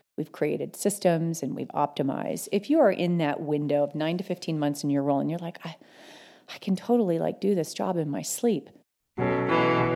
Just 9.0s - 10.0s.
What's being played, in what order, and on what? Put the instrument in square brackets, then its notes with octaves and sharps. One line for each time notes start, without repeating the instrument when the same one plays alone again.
[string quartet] B2 [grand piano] F#3 C#4 A4
[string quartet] B2 E3
[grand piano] B2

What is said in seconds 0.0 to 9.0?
We've created systems and we've optimized. If you are in that window of nine to 15 months in your role and you're like, I, I can totally like do this job in my sleep,